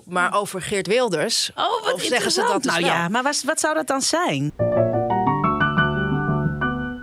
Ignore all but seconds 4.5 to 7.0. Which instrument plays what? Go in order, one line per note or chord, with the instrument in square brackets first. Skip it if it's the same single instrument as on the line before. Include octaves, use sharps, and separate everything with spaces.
[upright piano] A#1 D5
D5
A#2 C#5 E5
A#2 D5 F#5
G3 F#5 A#5
D3 A#5 C#6
D2 C#6 E6
D2 D6 F#6
D2 D6 F#6
G3
D3
D2
D2
B3 D6 F#6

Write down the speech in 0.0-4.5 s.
Maar over Geert Wilders. Oh, wat of zeggen ze dat dus Nou wel. ja, maar wat, wat zou dat dan zijn?